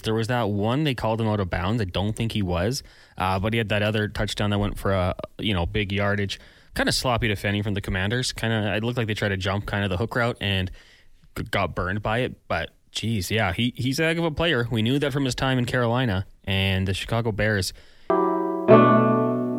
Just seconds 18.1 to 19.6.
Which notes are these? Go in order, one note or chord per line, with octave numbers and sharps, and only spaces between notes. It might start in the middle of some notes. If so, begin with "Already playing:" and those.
Already playing: F#3 E4 G4
B2 A3 D4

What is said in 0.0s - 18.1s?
There was that one they called him out of bounds. I don't think he was, uh, but he had that other touchdown that went for a you know big yardage. Kind of sloppy defending from the Commanders. Kind of, it looked like they tried to jump kind of the hook route and got burned by it. But geez, yeah, he he's a heck of a player. We knew that from his time in Carolina and the Chicago Bears.